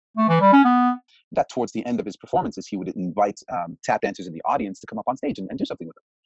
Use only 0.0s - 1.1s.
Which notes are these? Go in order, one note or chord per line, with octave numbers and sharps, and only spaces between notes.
A3
E3
G3
C#4
B3